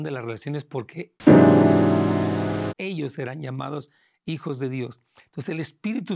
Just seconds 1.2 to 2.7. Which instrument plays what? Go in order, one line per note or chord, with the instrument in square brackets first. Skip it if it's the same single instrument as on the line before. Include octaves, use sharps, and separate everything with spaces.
[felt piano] G#2 C3 E3 F#3 D4 D#4